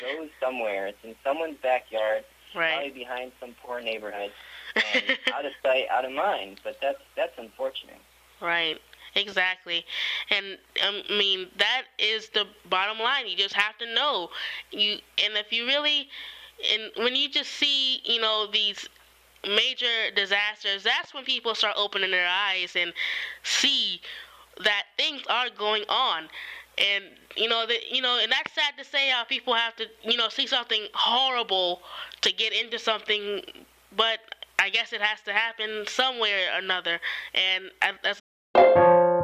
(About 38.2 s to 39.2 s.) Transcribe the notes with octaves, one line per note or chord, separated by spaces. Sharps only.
C5 F5
F3 C#5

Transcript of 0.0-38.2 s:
it goes somewhere. It's in someone's backyard, right. probably behind some poor neighborhood, and out of sight, out of mind. But that's that's unfortunate. Right. Exactly. And um, I mean that is the bottom line. You just have to know. You and if you really and when you just see, you know, these major disasters, that's when people start opening their eyes and see that things are going on. And you know that you know, and that's sad to say how people have to, you know, see something horrible to get into something but I guess it has to happen somewhere or another. And as